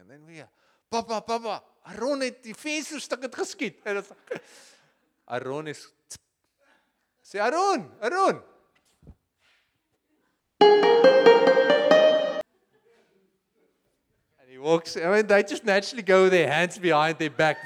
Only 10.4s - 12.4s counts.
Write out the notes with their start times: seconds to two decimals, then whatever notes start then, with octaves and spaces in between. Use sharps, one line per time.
10.61 G#4
10.83 A#4
11.04 C5
11.26 A#4
11.47 C5
11.70 D5
11.91 D#5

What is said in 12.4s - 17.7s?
And he walks, I mean, they just naturally go with their hands behind their back